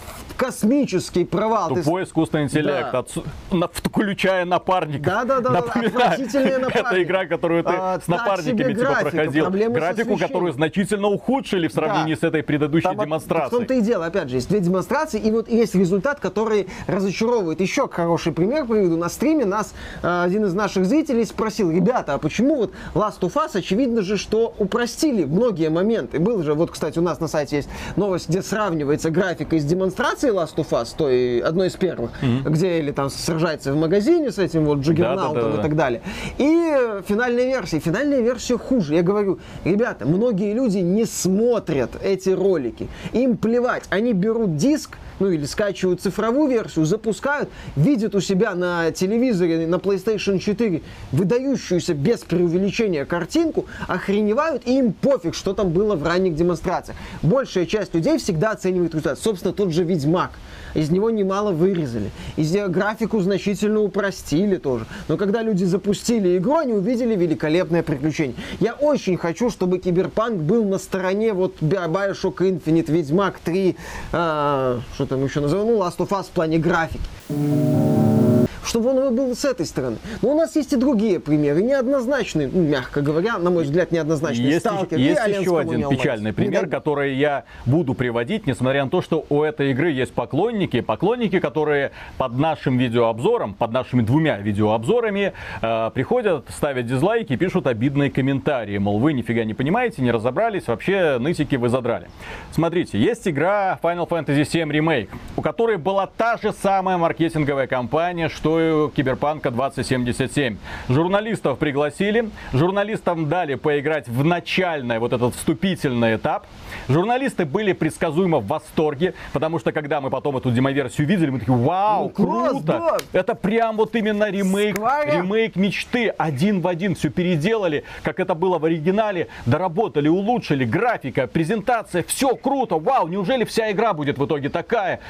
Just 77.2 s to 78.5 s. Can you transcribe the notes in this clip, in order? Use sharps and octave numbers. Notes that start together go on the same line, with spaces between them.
D3
B2
A2
A2
B2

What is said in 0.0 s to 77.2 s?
космический провал. Ты Тупой искусственный интеллект, Да. отсу- на- включая напарника. Да, да, да, да, отвратительные Это напарники. игра, которую ты А, с напарниками типа проходил. Графику, которую значительно ухудшили в сравнении Да. с этой предыдущей Там, а, В демонстрацией. том-то и дело, опять же, есть две демонстрации, и вот есть результат, который разочаровывает. Еще хороший пример приведу. На стриме нас э, один из наших зрителей спросил, ребята, а почему вот Last of Us, очевидно же, что упростили многие моменты. Был же, вот, кстати, у нас на сайте есть новость, где сравнивается графика из демонстрации Last of Us, той, одной из первых, где Элли там сражается в магазине с этим вот Джаггернаутом Да-да-да-да. и так далее. И э, финальная версия. Финальная версия хуже. Я говорю, ребята, многие люди не смотрят эти ролики. Им плевать. Они берут диск, ну или скачивают цифровую версию, запускают, видят у себя на телевизоре, на PlayStation 4 выдающуюся без преувеличения картинку, охреневают, и им пофиг, что там было в ранних демонстрациях. Большая часть людей всегда оценивает результат. Собственно, тот же Ведьмак. Мак– Из него немало вырезали. Из него графику значительно упростили тоже. Но когда люди запустили игру, они увидели великолепное приключение. Я очень хочу, чтобы Киберпанк был на стороне вот Bi- Bioshock Infinite, Ведьмак 3, э, что там еще называют, ну, Last of Us в плане графики.